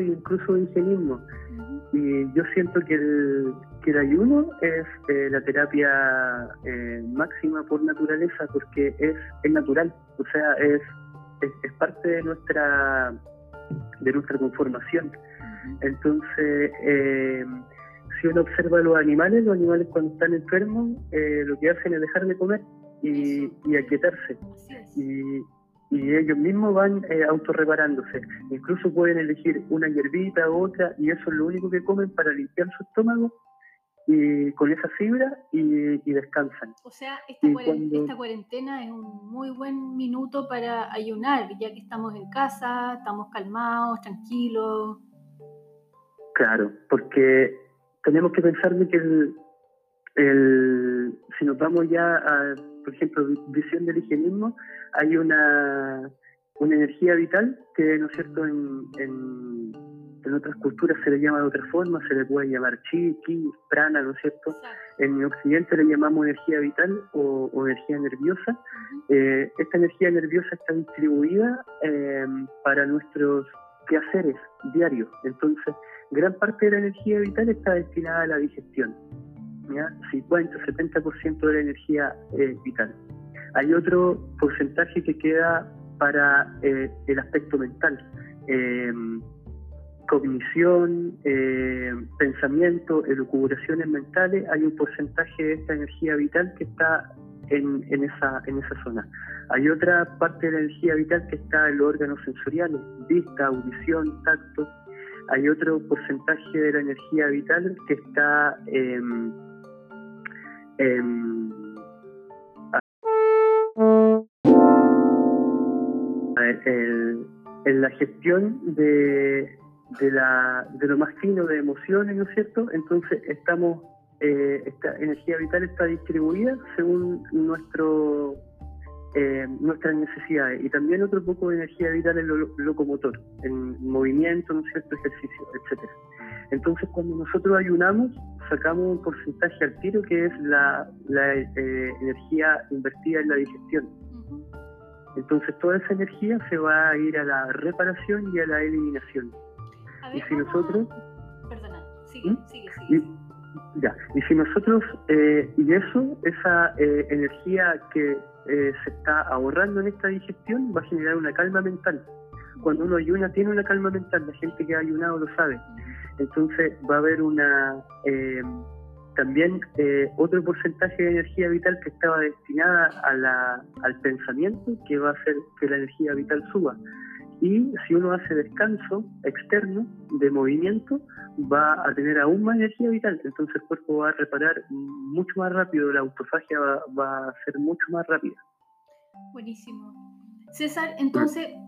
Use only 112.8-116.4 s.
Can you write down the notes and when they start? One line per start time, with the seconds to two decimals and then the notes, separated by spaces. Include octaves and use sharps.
113.05 A4
113.78 A3
114.45 B3 C4 D4 D#4 F4 A4